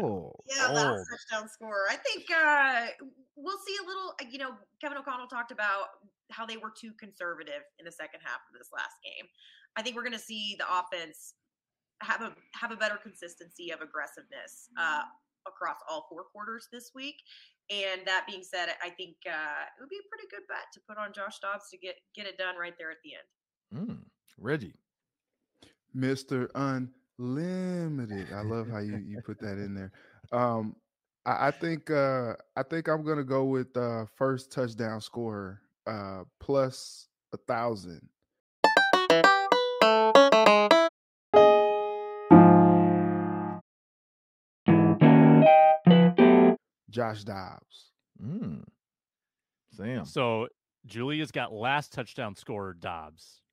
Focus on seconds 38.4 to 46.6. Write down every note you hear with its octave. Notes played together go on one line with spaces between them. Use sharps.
A5
G5
F#4
E3
G4
B4
A3
C#4
A3
G#3
E4
G#4 D#5
G#2 F3
G#2 E3
D#3 A#3 C#4 D4 F#4 A#4
D#5 G5
F3 B4
F#3 A3 B3 G4